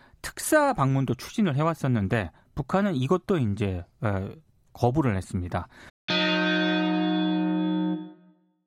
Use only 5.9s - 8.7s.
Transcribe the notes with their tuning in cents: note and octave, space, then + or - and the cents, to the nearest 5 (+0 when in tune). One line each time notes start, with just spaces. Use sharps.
F#3 -40 D#4 +0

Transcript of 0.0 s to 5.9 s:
특사 방문도 추진을 해왔었는데 북한은 이것도 이제 어, 거부를 했습니다.